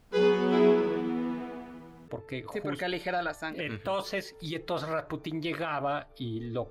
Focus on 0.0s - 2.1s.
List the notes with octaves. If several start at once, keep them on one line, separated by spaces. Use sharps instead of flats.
F#3 B3 G#4 B4
E4 G#4
E3 B3